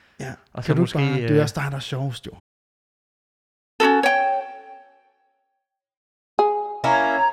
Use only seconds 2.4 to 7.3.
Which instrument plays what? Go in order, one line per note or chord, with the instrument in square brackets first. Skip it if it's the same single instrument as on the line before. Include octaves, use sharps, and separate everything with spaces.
[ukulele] C#4 D#4 F#4 A4
C#5 G5
[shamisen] G#4
[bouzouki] A#3 C#4 E4 [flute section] C#5 A#5